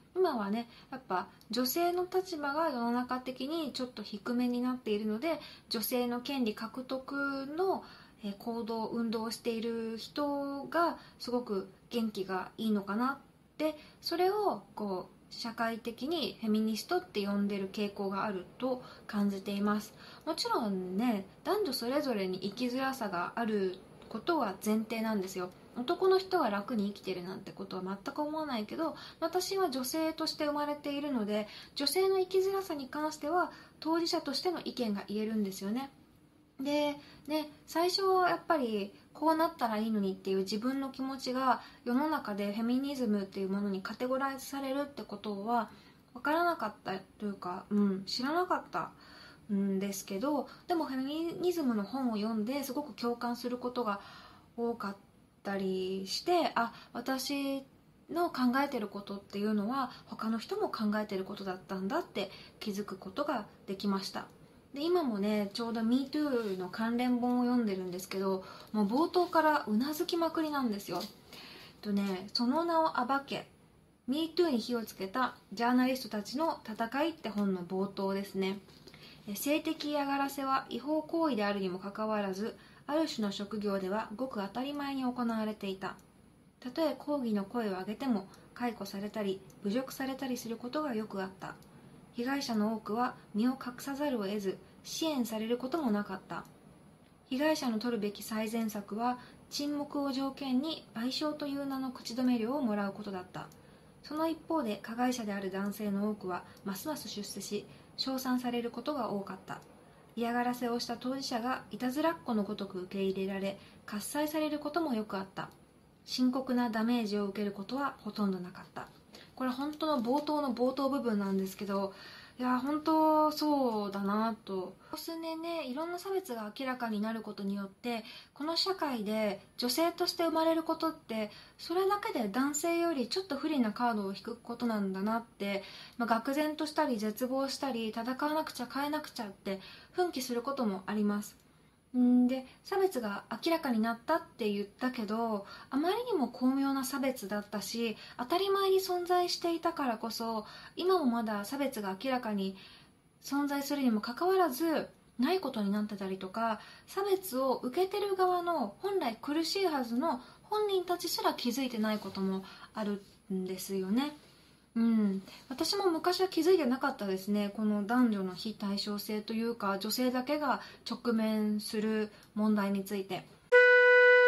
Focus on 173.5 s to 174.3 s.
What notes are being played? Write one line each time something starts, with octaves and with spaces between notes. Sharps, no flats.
B4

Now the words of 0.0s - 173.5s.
今はねやっぱ女性の立場が世の中的にちょっと低めになっているので女性の権利獲得の行動運動をしている人がすごく元気がいいのかなってそれをこう社会的にフェミニストって呼んでる傾向があると感じています。もちろんね男女それぞれに生きづらさがあることは前提なんですよ。男の人が楽に生きてるなんてことは全く思わないけど私は女性として生まれているので女性の生きづらさに関しては当事者としての意見が言えるんですよね。でね最初はやっぱりこうなったらいいのにっていう自分の気持ちが世の中でフェミニズムっていうものにカテゴライズされるってことは分からなかったというか、うん、知らなかったんですけどでもフェミニズムの本を読んですごく共感することが多かったりしてあ私の考えてることっていうのは他の人も考えてることだったんだって気づくことができました。で今もねちょうど MeToo の関連本を読んでるんですけどもう冒頭からうなずきまくりなんですよ。とねその名を暴け MeToo に火をつけたジャーナリストたちの戦いって本の冒頭ですね。性的嫌がらせは違法行為であるにもかかわらずある種の職業ではごく当たり前に行われていた。たとえ抗議の声を上げても解雇されたり侮辱されたりすることがよくあった。被害者の多くは身を隠さざるを得ず支援されることもなかった。被害者の取るべき最善策は沈黙を条件に賠償という名の口止め料をもらうことだった。その一方で加害者である男性の多くはますます出世し称賛されることが多かった。嫌がらせをした当事者がいたずらっ子のごとく受け入れられ喝采されることもよくあった。深刻なダメージを受けることはほとんどなかった。これ本当の冒頭の冒頭部分なんですけどいや本当そうだなと。ここ数年ねいろんな差別が明らかになることによってこの社会で女性として生まれることってそれだけで男性よりちょっと不利なカードを引くことなんだなって、まあ、愕然としたり絶望したり戦わなくちゃ変えなくちゃって奮起することもあります。んで差別が明らかになったって言ったけどあまりにも巧妙な差別だったし当たり前に存在していたからこそ今もまだ差別が明らかに存在するにもかかわらずないことになってたりとか差別を受けてる側の本来苦しいはずの本人たちすら気づいてないこともあるんですよね。うん、私も昔は気づいてなかったですね。この男女の非対称性というか女性だけが直面する問題について。